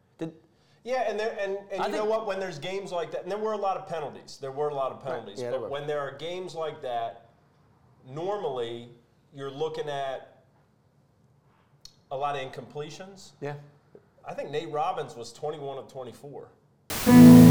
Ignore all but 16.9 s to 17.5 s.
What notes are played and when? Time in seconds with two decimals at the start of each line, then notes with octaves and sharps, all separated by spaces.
17.07 A2 E3 B3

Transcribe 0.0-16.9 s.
Did, yeah, and there, and, and you know what? When there's games like that, and there were a lot of penalties. There were a lot of penalties. Right. Yeah, but when there are games like that, normally you're looking at a lot of incompletions. Yeah. I think Nate Robbins was 21 of 24.